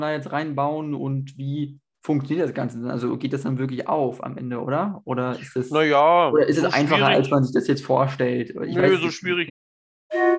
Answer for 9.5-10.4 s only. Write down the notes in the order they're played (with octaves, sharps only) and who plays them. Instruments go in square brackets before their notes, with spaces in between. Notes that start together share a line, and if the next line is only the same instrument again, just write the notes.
[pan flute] F4 [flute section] F#4 D#5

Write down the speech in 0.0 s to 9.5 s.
da jetzt reinbauen und wie funktioniert das Ganze? Also geht das dann wirklich auf am Ende, oder? Oder ist es, naja, oder ist es einfacher, als man sich das jetzt vorstellt? Ich Nö, weiß, so schwierig